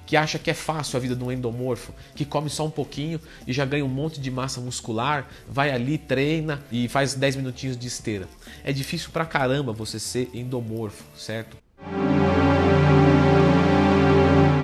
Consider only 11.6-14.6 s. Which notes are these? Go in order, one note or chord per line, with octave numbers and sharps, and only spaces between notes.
F2 D3 G3 C#4 G4